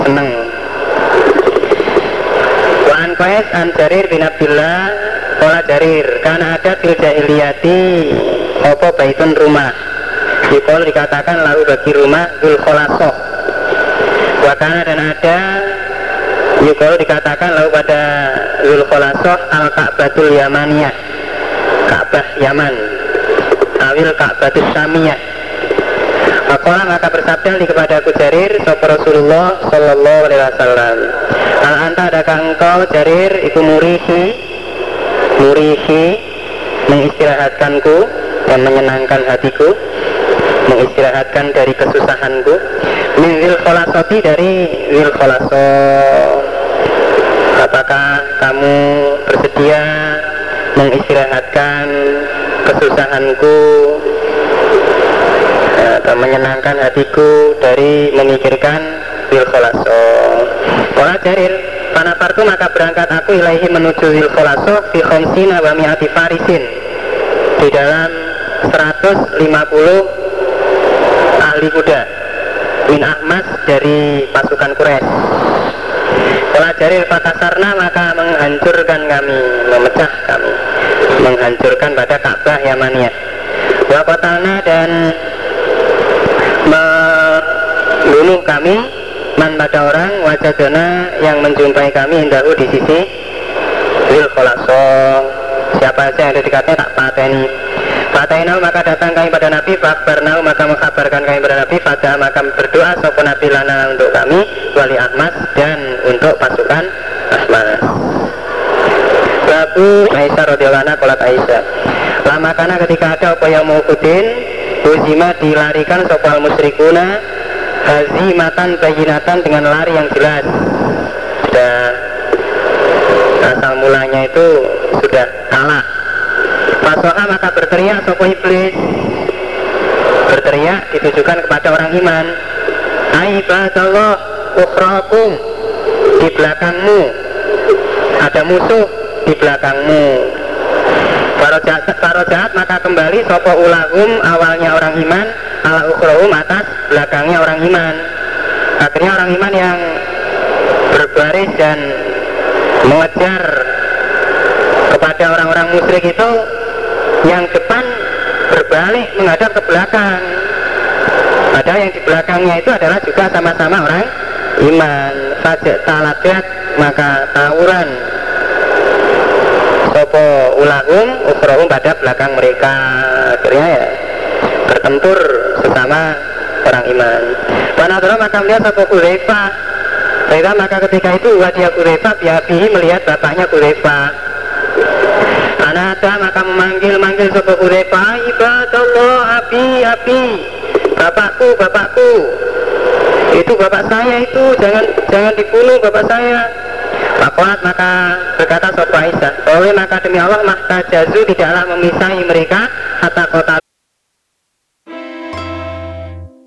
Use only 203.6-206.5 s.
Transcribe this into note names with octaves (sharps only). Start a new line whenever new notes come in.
C4 D#4 E4
F2 E5 C6